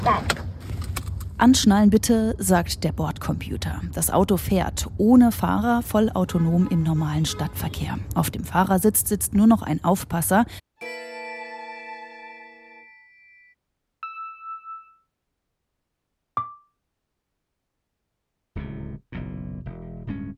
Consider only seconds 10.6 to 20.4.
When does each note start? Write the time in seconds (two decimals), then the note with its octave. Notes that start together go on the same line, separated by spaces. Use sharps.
10.81 A#3 E4 B4 A5 B6 D7
14.03 E6
16.37 D6
18.55 D1 C#2 A2 C3
19.12 F#1 B1 A#2
19.65 E1
20.07 D1 G2 G#3 C#4